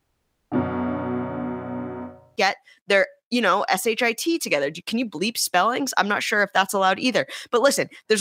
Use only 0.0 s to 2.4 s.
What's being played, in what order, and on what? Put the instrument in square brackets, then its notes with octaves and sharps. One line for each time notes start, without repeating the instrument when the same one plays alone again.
[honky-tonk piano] F#2 B2 D3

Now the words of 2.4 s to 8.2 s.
get their you know, SHIT together. Do- Can you bleep spellings? I'm not sure if that's allowed either. But listen, there's